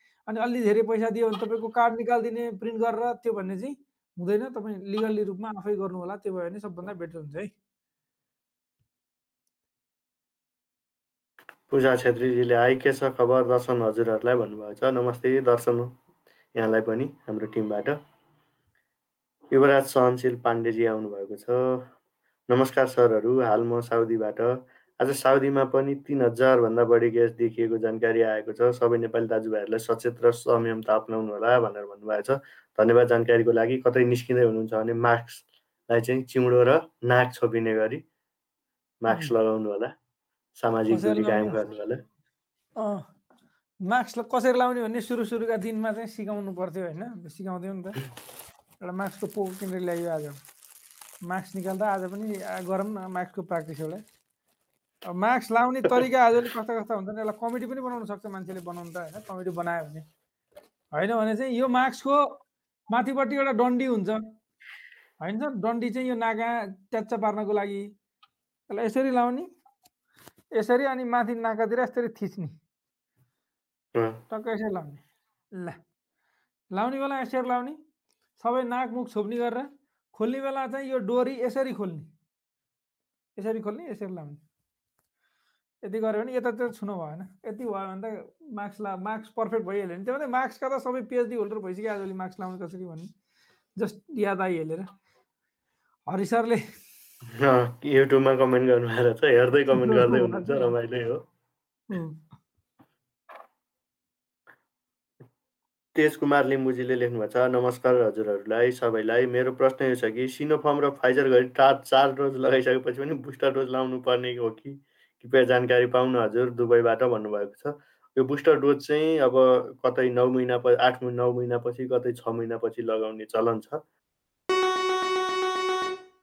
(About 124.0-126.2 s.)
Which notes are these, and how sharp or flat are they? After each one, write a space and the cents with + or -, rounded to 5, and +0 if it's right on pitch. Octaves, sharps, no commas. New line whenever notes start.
F#4 +10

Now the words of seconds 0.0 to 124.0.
अनि अलि धेरै पैसा दियो भने तपाईँको कार्ड निकालिदिने प्रिन्ट गरेर त्यो भन्ने चाहिँ हुँदैन। तपाईँ लिगल्ली रूपमा आफै गर्नु होला त्यो भयो भने सबभन्दा बेटर हुन्छ है। पूजा छेत्रीजीले आइ के छ खबर दर्शन हजुरहरूलाई भन्नुभएको छ। नमस्ते दर्शन यहाँलाई पनि हाम्रो टिमबाट। युवराज सहनशील पाण्डेजी आउनुभएको छ। नमस्कार सरहरू हाल म साउदीबाट। आज साउदीमा पनि तिन हजारभन्दा बढी ग्यास देखिएको जानकारी आएको छ। सबै नेपाली दाजुभाइहरूलाई सचेत र संयमता अप्नाउनु होला भनेर भन्नुभएको छ। धन्यवाद जानकारीको लागि। कतै निस्किँदै हुनुहुन्छ भने मास्कलाई चाहिँ चिउँडो र नाक छोपिने गरी मास्क. लगाउनु होला। सामाजिक दूरी कायम लगाउने? गर्नु होला अँ मास्क कसरी लाउने भन्ने सुरु सुरुका दिनमा चाहिँ सिकाउनु पर्थ्यो होइन सिकाउँथ्यो नि त। एउटा मास्कको पोको किनेर ल्यायो आज। मास्क निकाल्दा आज पनि गरौँ न मास्कको प्र्याक्टिस एउटा। अब मास्क लाउने तरिका आजले कस्ता कस्ता हुन्छन् यसलाई कमेडी पनि बनाउन सक्छ मान्छेले बनाउनु त होइन कमेडी बनायो भने। होइन भने चाहिँ यो मास्कको माथिपट्टि एउटा डन्डी हुन्छ। होइन सर डन्डी चाहिँ यो नाका ट्याच्चा पार्नको लागि। यसलाई यसरी लाउने। यसरी अनि माथि नाकातिर यसरी थिच्ने। टक्क यसरी लाउने। ल। लाउने बेला यसरी लाउने। सबै नाक मुख छोप्ने गरेर खोल्ने बेला चाहिँ यो डोरी यसरी खोल्ने। यसरी खोल्ने यसरी लाउने। यति गऱ्यो भने यता चाहिँ छुनु भएन। यति भयो भने त मार्क्स ला मार्क्स पर्फेक्ट भइहाल्यो नि। त्यो भने मार्क्सका त सबै पिएचडी होल्डर भइसक्यो आजभोलि मार्क्स लाउने कसरी भन्ने। जस्ट याद आइहालेर। हरि सरले युट्युबमा कमेन्ट गर्नुभएको छ हेर्दै कमेन्ट गर्दै हुनुहुन्छ रमाइलो हो। तेज कुमार लिम्बुजीले लेख्नुभएको छ नमस्कार हजुरहरूलाई सबैलाई। मेरो प्रश्न यो छ कि सिनोफर्म र फाइजर गरी चार चार डोज लगाइसकेपछि पनि बुस्टर डोज लाउनु पर्ने हो कि? कृपया जानकारी पाउन हजुर दुबईबाट भन्नुभएको छ। यो बुस्टर डोज चाहिँ अब कतै नौ महिना प आठ नौ महिनापछि कतै छ महिनापछि लगाउने चलन छ।